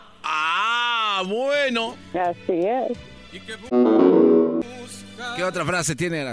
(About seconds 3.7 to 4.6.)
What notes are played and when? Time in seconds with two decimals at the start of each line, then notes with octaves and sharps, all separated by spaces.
3.72 B2
3.85 A2
3.98 F#2
4.12 E2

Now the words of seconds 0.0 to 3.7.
Ah, bueno. Así es.